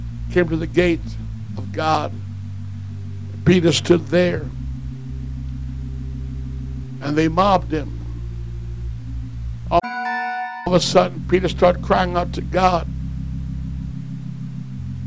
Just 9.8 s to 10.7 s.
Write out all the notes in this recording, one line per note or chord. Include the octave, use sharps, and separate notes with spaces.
A#3 F#5 B5 D7
A#5 B5 A6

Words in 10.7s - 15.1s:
of a sudden, Peter started crying out to God.